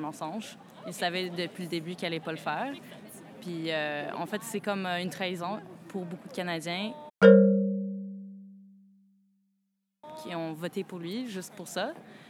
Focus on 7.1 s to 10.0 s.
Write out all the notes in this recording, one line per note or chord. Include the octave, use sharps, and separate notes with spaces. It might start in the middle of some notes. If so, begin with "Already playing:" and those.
G3 A#4 C5 C#5